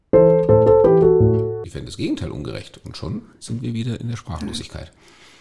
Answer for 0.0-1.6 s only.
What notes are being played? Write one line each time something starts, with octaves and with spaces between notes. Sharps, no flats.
E3 A4 C5
A2 A4 C5
A4 C5
E3 G4 B4
F#4 A4
A2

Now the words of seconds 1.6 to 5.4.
Ich finde das Gegenteil ungerecht. Und schon sind wir wieder in der Sprachlosigkeit.